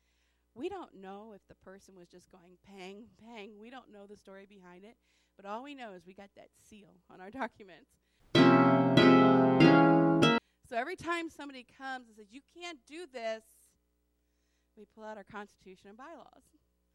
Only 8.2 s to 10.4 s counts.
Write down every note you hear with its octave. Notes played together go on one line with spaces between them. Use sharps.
C3 F3 A#3 C#4 E5
C3 F3 G#3 E5
E3 G#3 C#4 F5
A#3 E5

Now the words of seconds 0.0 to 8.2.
We don't know if the person was just going pang, pang. We don't know the story behind it. But all we know is we got that seal on our documents.